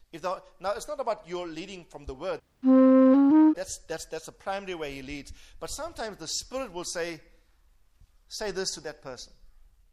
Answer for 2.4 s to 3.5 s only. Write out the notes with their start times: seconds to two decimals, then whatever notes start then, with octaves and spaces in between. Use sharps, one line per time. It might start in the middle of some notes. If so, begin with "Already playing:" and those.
2.64 C4
3.14 C#4
3.31 D#4